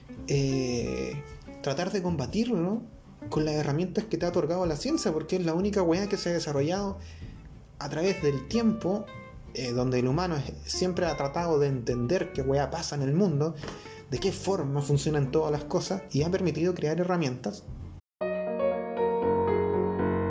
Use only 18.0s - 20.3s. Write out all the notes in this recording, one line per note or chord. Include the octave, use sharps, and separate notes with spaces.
F#3 D#5
A#3
C#5
A#3
F#3 A#4
F#1 A#4
F#3 G#4
F#3
F#1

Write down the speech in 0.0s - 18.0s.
eh, tratar de combatirlo con las herramientas que te ha otorgado la ciencia, porque es la única weá que se ha desarrollado a través del tiempo, eh, donde el humano siempre ha tratado de entender qué weá pasa en el mundo de qué forma funcionan todas las cosas y ha permitido crear herramientas